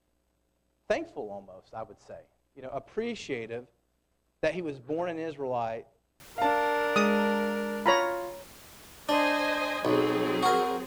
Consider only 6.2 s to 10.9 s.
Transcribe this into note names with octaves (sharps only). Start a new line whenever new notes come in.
D4 A#4 F5 A5
G#3 D#6
F4 C#5 A#5 B5
D4 C5 D#5 G#5
B1 F#3 C4 G#4
F#4 A#4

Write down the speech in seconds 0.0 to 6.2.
thankful almost, I would say, you know, appreciative that he was born an Israelite